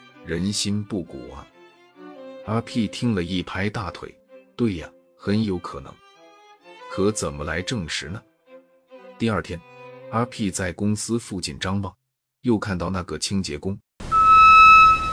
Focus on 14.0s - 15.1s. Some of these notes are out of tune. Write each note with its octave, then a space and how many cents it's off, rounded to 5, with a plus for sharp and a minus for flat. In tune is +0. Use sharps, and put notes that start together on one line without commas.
E6 -25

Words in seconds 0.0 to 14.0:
人心不古啊！” 阿 P 听了一拍大腿：“对呀，很有可能。”可怎么来证实呢？第二天，阿 P 在公司附近张望，又看到那个清洁工。